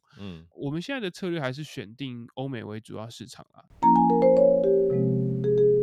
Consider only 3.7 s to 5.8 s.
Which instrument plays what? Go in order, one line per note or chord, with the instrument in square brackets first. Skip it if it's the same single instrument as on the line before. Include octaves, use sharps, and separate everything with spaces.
[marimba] F3 A#3 C#4 E4 A#5
G#5
A#4
C5
C#5
G4
C3 F3 G#3 C4
G#4
G#4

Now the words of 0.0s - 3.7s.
嗯，我们现在的策略还是选定欧美为主要市场啦。